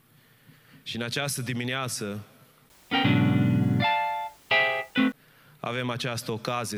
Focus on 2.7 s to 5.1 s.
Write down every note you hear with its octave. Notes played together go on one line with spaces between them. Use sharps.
B3 C#4 A#4 G5
G#2 B2 D3 F#3 C#4 D4
D5 F5 A5
G4 G#4 C5 E5 G5 G#5
A3 C4 B4